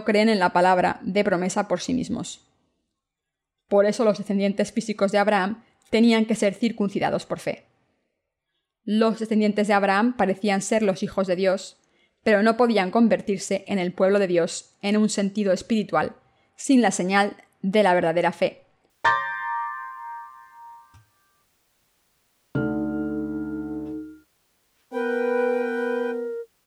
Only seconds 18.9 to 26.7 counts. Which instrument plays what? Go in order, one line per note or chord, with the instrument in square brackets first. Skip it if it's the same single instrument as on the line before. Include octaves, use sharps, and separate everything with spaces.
[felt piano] A#5 C6 D6 G6 A6 A#6
[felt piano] D2 D3 F6 [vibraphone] D#4 A4
[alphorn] B3 [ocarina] A#4 [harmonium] B4 G5